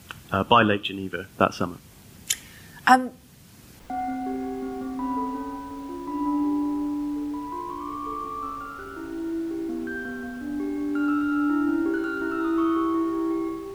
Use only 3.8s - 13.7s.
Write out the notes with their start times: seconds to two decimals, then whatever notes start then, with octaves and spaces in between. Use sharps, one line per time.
3.90 C4 F#5
4.08 C4
4.26 G4
4.44 G4
4.62 C4
4.81 C4
4.99 C#4 B5
5.17 A4
5.35 C#4
5.53 C#4
5.71 C#4
5.89 F4
6.07 D4 B5
6.26 D4
6.44 G4
6.62 D4
6.80 D4
6.98 D4
7.16 A4
7.34 A4 B5
7.48 B5
7.52 F4 C6
7.70 D4 C#6
7.80 D6
7.88 A4 C#6
8.03 A4 D6
8.12 C#6
8.24 C#4 D6
8.43 C#4 E6
8.61 C#4 F6
8.79 G4 F#6
8.96 E4
9.15 C#4
9.33 E4
9.51 G4
9.69 B3
9.87 G4 G6
10.05 B3
10.23 B3
10.41 D4
10.60 G4
10.78 D4
10.95 D4 F6
11.08 E6
11.14 D4
11.21 F6
11.32 D4
11.50 E4
11.68 C#4
11.86 G4
11.94 F#6
12.04 G4 F6
12.18 E4 F#6
12.32 E6
12.40 E4 D#6
12.58 E4 C#6
12.76 G4
12.94 E4
13.13 G4
13.31 G4
13.49 G4